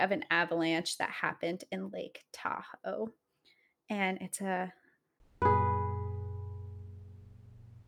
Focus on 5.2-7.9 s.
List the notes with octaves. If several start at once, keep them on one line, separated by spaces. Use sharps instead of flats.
F#2 A#2 G#4 B4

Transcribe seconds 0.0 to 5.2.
of an avalanche that happened in Lake Tahoe. And it's a